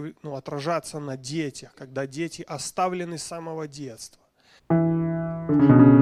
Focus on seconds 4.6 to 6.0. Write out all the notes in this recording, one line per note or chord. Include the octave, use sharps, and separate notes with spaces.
E3
D3
C#3
B2
C#3